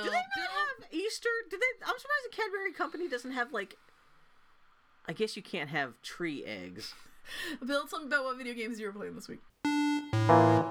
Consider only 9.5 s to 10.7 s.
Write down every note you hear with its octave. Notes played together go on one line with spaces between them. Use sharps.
D4
A2
E3 A#3 F4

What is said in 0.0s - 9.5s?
Do they not Bill- have Easter? Do they? I'm surprised the Cadbury company doesn't have like. I guess you can't have tree eggs. Bill, tell me about what video games you were playing this week.